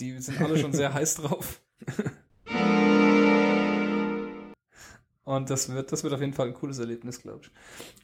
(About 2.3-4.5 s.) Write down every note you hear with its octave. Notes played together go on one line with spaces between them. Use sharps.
F3 G#3 B3 D4 A4 A#4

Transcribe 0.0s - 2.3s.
Die sind alle schon sehr heiß drauf.